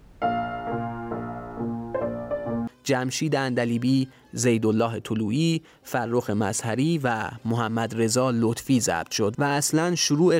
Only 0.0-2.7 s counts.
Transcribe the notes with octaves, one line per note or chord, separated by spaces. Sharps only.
A#1 F5
A#2 A#3
A#1
A#2 A#3
C5
A#1 D5
D5
A#2 A#3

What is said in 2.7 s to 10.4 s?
جمشید اندلیبی، زیدالله طلویی، فرخ مظهری و محمد رضا لطفی ضبط شد و اصلا شروع